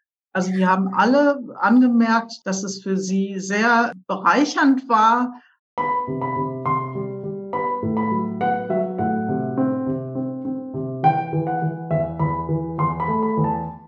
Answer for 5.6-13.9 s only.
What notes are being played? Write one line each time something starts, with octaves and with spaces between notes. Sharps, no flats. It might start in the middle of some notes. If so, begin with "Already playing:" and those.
B3 B5
C3
B5
C3
C3 C6
G3
G3
B3 B5
A2
B5
F#3
B3 F#5
F#3 E5
A2 F#5
C3
C4
C3
C4
C4
C3
E3 G5
E3
F#5
E3
E2 E5
E2 B5
E3
E2 C6
B5
A3
B5
E2
A5